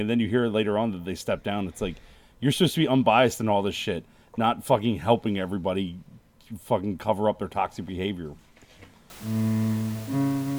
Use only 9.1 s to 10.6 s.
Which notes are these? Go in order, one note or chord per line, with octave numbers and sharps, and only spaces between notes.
A2
C#3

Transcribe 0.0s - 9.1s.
And then you hear later on that they step down. It's like you're supposed to be unbiased in all this shit, not fucking helping everybody fucking cover up their toxic behavior.